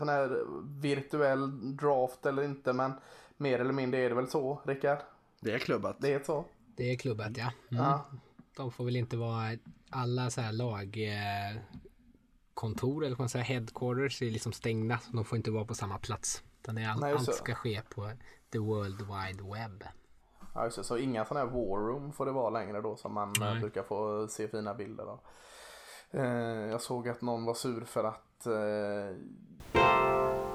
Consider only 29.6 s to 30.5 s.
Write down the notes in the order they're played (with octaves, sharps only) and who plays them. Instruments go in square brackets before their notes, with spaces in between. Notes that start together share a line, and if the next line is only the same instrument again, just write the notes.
[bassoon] C3 [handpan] F4 G4 A4 [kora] A#4 C5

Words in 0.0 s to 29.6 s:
sån här virtuell draft eller inte. Men mer eller mindre är det väl så, Rickard? Det är klubbat. Det är så? Det är klubbat ja. Mm. Ja. De får väl inte vara alla så här lag eh, kontor eller vad man säger headquarters är liksom stängda. Så de får inte vara på samma plats. Utan det är all, Nej, allt ska ske på the world wide web. Ja, just det. Så inga sådana här war room får det vara längre då som man eh, Nej. brukar få se fina bilder av. Eh, jag såg att någon var sur för att eh,